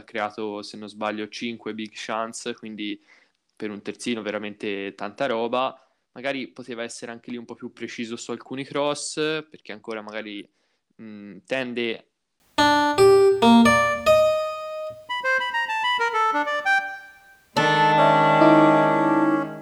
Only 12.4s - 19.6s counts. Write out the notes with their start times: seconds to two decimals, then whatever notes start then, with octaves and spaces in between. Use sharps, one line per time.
12.58 D4
12.98 G4
13.42 A#3
13.66 D5
14.07 D#5
15.10 B5
15.24 C5
15.40 B5
15.53 A#5
15.69 A5
15.83 B5
16.00 A#4
16.14 A4
16.34 D4
16.46 D5
16.66 G5
17.57 D#3 G#3 D4 A4
17.98 C#4 D5 E5
18.41 D#4 E4 D6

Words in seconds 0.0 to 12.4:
ha creato se non sbaglio 5 big chance, quindi per un terzino veramente tanta roba, magari poteva essere anche lì un po' più preciso su alcuni cross, perché ancora magari mh, tende,